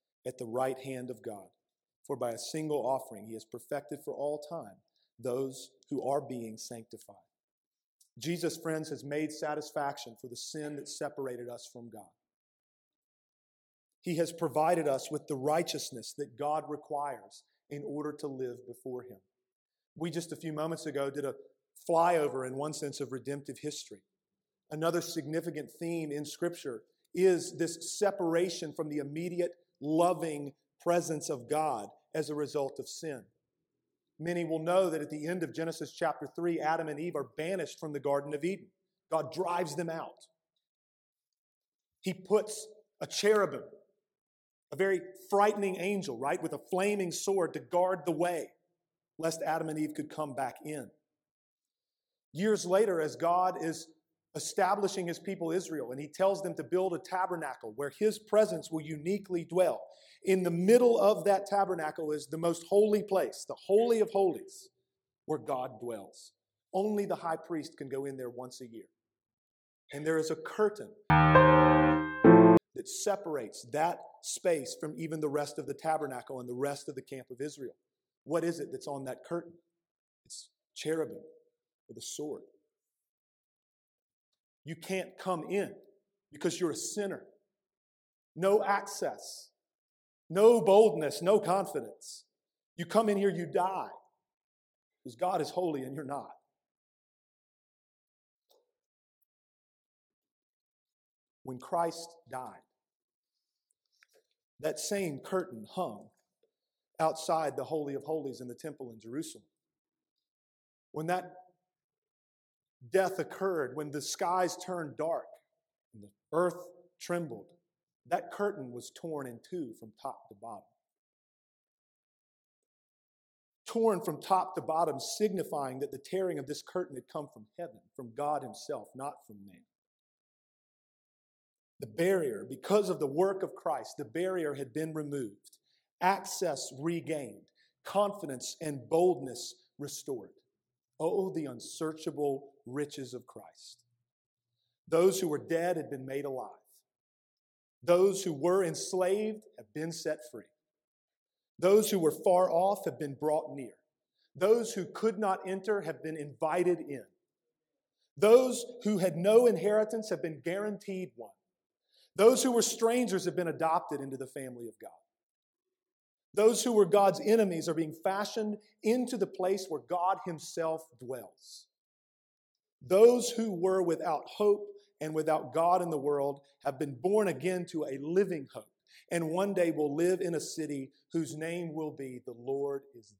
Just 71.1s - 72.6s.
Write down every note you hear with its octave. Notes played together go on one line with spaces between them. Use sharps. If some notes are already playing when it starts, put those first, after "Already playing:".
Already playing: D#2
C5
A2 F3 A3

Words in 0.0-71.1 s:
at the right hand of God. For by a single offering he has perfected for all time those who are being sanctified. Jesus, friends, has made satisfaction for the sin that separated us from God. He has provided us with the righteousness that God requires in order to live before Him. We just a few moments ago did a flyover, in one sense, of redemptive history. Another significant theme in Scripture is this separation from the immediate, loving presence of God as a result of sin. Many will know that at the end of Genesis chapter 3, Adam and Eve are banished from the Garden of Eden. God drives them out. He puts a cherubim a very frightening angel, right, with a flaming sword to guard the way, lest Adam and Eve could come back in. Years later, as God is establishing his people Israel, and he tells them to build a tabernacle where his presence will uniquely dwell. In the middle of that tabernacle is the most holy place, the Holy of Holies, where God dwells. Only the high priest can go in there once a year. And there is a curtain